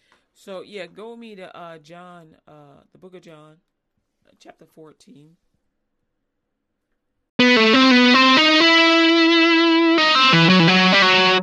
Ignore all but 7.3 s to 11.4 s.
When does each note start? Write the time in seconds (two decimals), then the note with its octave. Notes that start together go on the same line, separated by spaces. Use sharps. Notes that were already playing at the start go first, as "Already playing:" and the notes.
7.40 B3
7.56 A3
7.73 C4
7.91 B3
8.14 C4
8.37 D#4
8.60 E4
9.98 D#4
10.15 C4
10.33 E3
10.49 F#3
10.60 E3
10.68 F#3
10.93 G3
11.02 F#3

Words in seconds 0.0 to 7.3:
So, yeah, go me to uh, John, uh, the book of John, uh, chapter 14.